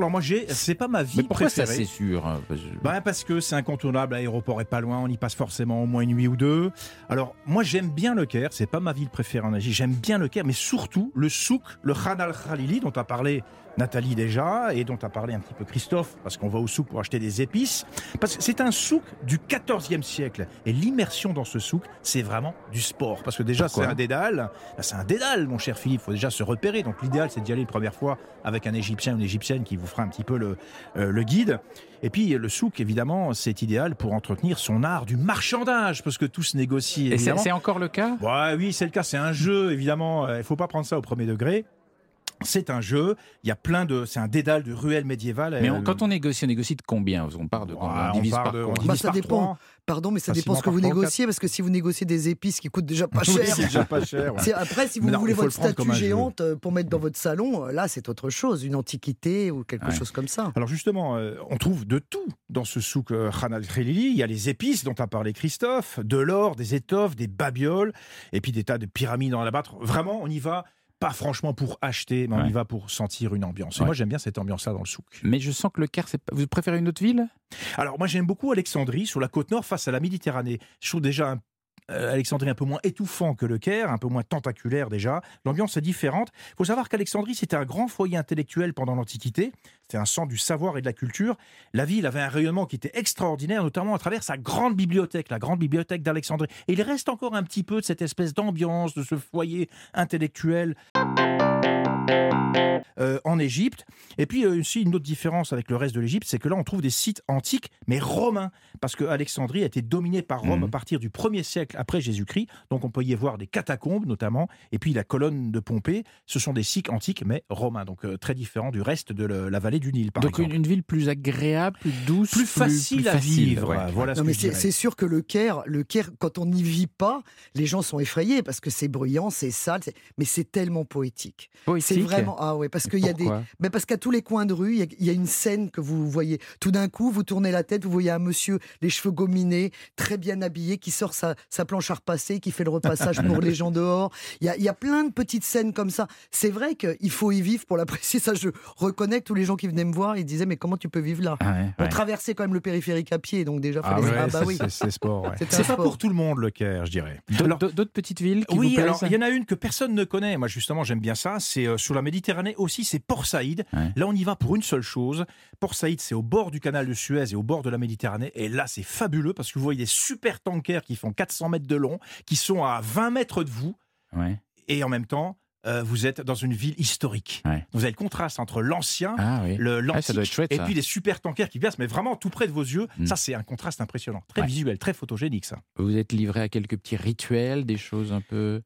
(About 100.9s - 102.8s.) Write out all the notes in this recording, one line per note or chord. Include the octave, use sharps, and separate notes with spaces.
C2 C5
C3 F3 C5
C2 D5
C3 F3
C2
C3 F3
C2
C3 F3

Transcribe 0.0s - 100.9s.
Alors moi, j'ai, c'est pas ma Mais ville pourquoi ça préférée. c'est sûr hein, parce- Bah parce que c'est incontournable, l'aéroport est pas loin, on y passe forcément au moins une nuit ou deux. Alors moi j'aime bien le Caire, c'est pas ma ville préférée en Égypte, j'aime bien le Caire, mais surtout le souk, le Khan al-Khalili dont a parlé Nathalie déjà et dont a parlé un petit peu Christophe, parce qu'on va au souk pour acheter des épices. Parce que c'est un souk du 14e siècle et l'immersion dans ce souk, c'est vraiment du sport. Parce que déjà c'est un dédale, Bah, c'est un dédale mon cher Philippe, faut déjà se repérer. Donc l'idéal c'est d'y aller une première fois avec un Égyptien ou une Égyptienne qui vous fera un petit peu le, euh, le guide. Et puis le souk, évidemment, c'est idéal pour entretenir son art du marchandage, parce que tout se négocie. Et c'est encore le cas? Ouais, oui, c'est le cas. C'est un jeu, évidemment. Il faut pas prendre ça au premier degré. C'est un jeu. Il y a plein de. C'est un dédale de ruelles médiévales. Mais Euh, on- quand on négocie, on négocie de combien? Qu'on part de ouais, on divise part par de- on? divise Bah, ça par dépend. Pardon, mais ça Facilement dépend ce que vous négociez, parce que si vous négociez des épices qui coûtent déjà pas Oui, cher, c'est déjà pas cher. ouais. après, si vous non, voulez votre statue géante euh, pour mettre dans votre salon, euh, là, c'est autre chose, une antiquité ou quelque Ouais. chose comme ça. Alors justement, euh, on trouve de tout dans ce souk euh, Khan al-Khalili. Il y a les épices dont a parlé Christophe, de l'or, des étoffes, des babioles, et puis des tas de pyramides en abattre. Vraiment, on y va pas franchement pour acheter, mais on Ouais. y va pour sentir une ambiance. Et Ouais. moi, j'aime bien cette ambiance-là dans le souk. Mais je sens que le Caire, c'est pas- vous préférez une autre ville? Alors moi, j'aime beaucoup Alexandrie, sur la côte nord, face à la Méditerranée. Je trouve déjà un- euh, Alexandrie un peu moins étouffant que le Caire, un peu moins tentaculaire déjà. L'ambiance est différente. Il faut savoir qu'Alexandrie, c'était un grand foyer intellectuel pendant l'Antiquité. C'était un centre du savoir et de la culture. La ville avait un rayonnement qui était extraordinaire, notamment à travers sa grande bibliothèque, la grande bibliothèque d'Alexandrie. Et il reste encore un petit peu de cette espèce d'ambiance, de ce foyer intellectuel